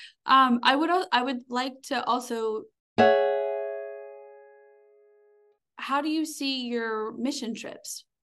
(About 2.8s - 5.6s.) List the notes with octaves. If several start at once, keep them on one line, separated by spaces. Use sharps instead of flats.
G#4 C#5 E5 F#5